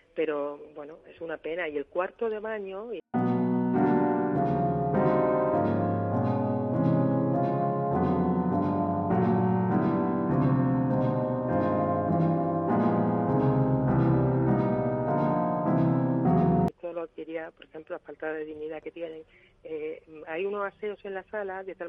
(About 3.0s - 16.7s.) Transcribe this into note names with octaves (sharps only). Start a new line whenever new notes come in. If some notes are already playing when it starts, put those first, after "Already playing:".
B2 F#3 B3
D3 G3 A#3 D4 F#4
D#2 C#3 F3
D3 G3 C4 D#4 F#4
G#2 F3 A#3 C#4 F4
B2 G#3 C#4
C3 E3 G#3 C#4
C#3 F3 G#3 C#4 F4
F2 D3 F#3 B3
G2 D3 F3 G#3
A#2 F#3 A3
D3 G3 B3 E4
D2 C3 F3
B2 G3 C4 D#4
G2 D#3 G#3 C4 F4
G2 E3 G3 C4 F4
A#2 F3 G#3 B3 E4
C#2 C3 D#3 G#3
C2 C3 E3 G3 B3
A#2 G3 B3 D#4
D3 F3 A#3 D#4
C3 E3 G3 B3 E4
E2 C#3 F#3 B3